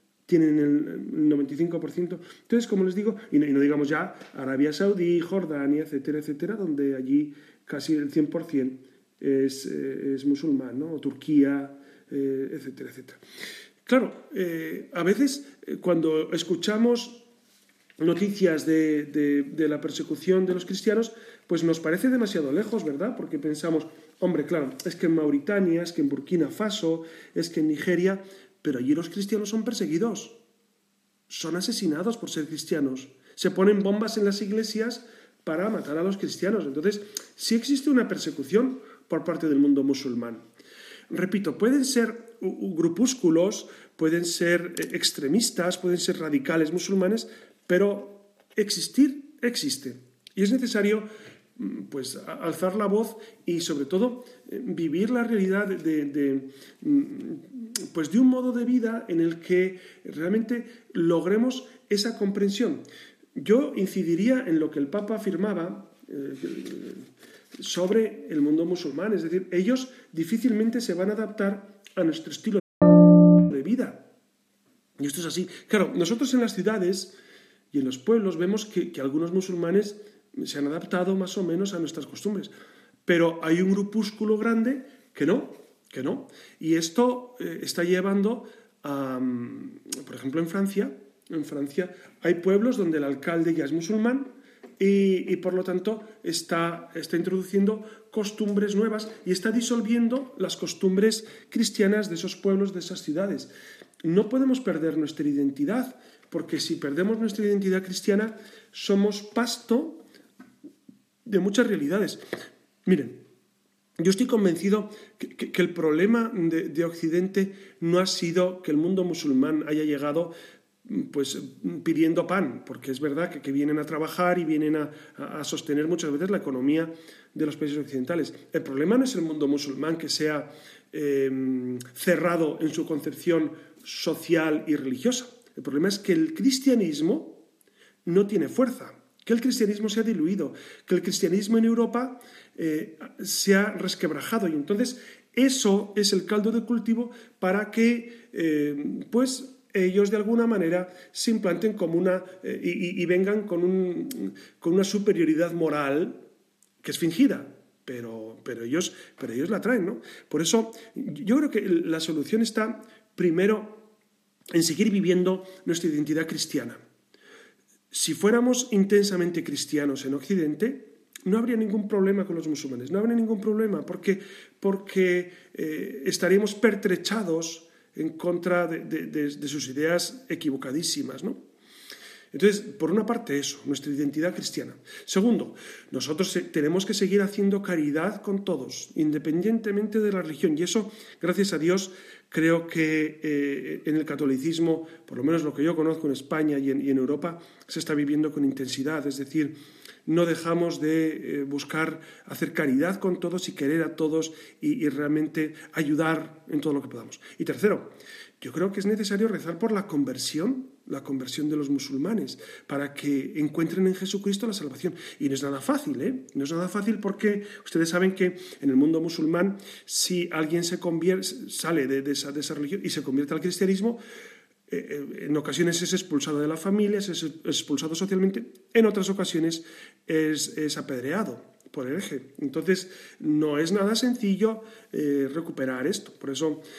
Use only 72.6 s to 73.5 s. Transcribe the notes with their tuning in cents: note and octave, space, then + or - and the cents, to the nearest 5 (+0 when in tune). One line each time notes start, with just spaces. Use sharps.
F3 +0 D4 +0 D5 +25